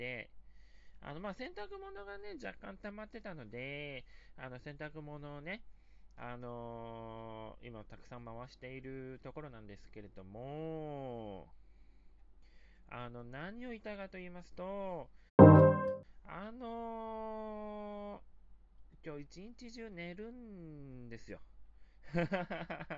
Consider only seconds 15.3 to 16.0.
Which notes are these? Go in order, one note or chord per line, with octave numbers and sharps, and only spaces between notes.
G2 D#3 C5